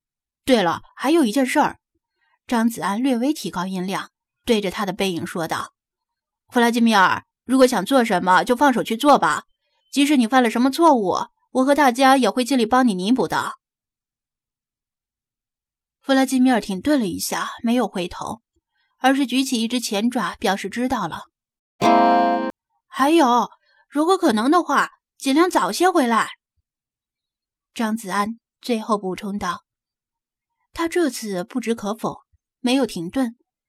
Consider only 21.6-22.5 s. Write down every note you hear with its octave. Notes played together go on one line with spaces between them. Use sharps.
G#3 A#3 C4 E4 F5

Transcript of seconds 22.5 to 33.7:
还有，如果可能的话，尽量早些回来。张子安最后补充道。他这次不知可否，没有停顿，